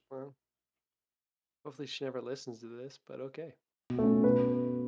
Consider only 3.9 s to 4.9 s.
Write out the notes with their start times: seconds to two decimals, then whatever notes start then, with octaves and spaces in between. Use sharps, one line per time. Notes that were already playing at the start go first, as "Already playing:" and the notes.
Already playing: B2
3.99 A3 C#4
4.24 B2 B4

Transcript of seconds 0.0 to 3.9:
Well, hopefully she never listens to this, but okay.